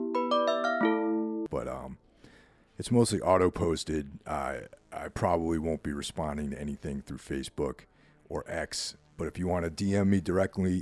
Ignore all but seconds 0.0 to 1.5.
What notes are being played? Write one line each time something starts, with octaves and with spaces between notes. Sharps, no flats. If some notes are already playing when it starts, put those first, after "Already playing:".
Already playing: B3 E4 G4
B4 B5
D5 D6
E5 E6
F5 F6
A3 E4 A4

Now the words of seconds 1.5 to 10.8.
but um, it's mostly auto posted. I I probably won't be responding to anything through Facebook or X. But if you want to DM me directly,